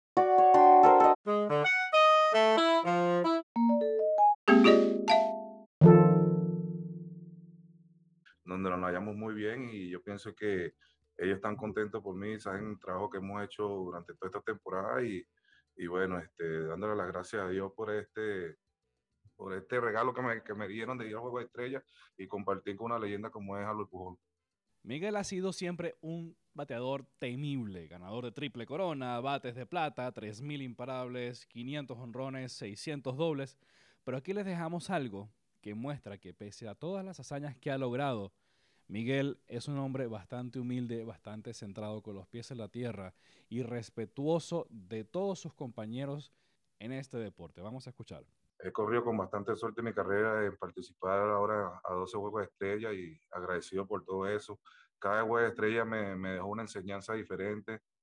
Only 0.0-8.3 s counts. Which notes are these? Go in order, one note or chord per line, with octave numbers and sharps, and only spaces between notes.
F#4 D5
C#5
D4 F#4 G5 C6
A4 A#4 C5
A4 D#5
G#3
D3
F#5
D#5
A3
E4
F3
E4
A#3
D5
A4
D#5
G#5
G#3 A#3 C4 G4 G#4
F4 G4 G#4 D5 D#5
E5 F5 A5
D#3 F3 A4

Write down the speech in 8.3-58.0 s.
donde nos hallamos muy bien y yo pienso que ellos están contentos por mí, saben el trabajo que hemos hecho durante toda esta temporada y, y bueno, este, dándole las gracias a Dios por este, por este regalo que me, que me dieron de ir al Juego de Estrellas y compartir con una leyenda como es Luis Pujol. Miguel ha sido siempre un bateador temible, ganador de triple corona, bates de plata, 3.000 imparables, 500 honrones, 600 dobles, pero aquí les dejamos algo que muestra que pese a todas las hazañas que ha logrado, Miguel es un hombre bastante humilde, bastante centrado con los pies en la tierra y respetuoso de todos sus compañeros en este deporte. Vamos a escuchar. He corrido con bastante suerte en mi carrera en participar ahora a 12 Juegos de Estrella y agradecido por todo eso. Cada Juego de Estrella me, me dejó una enseñanza diferente.